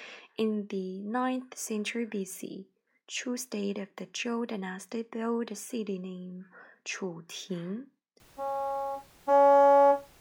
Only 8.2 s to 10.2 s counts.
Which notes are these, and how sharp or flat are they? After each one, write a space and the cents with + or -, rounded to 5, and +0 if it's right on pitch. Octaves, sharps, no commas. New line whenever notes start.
C#4 -15
C#4 +25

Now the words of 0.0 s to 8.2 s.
in the 9th century BC, Chu state of the Zhou dynasty built a city named Chuting,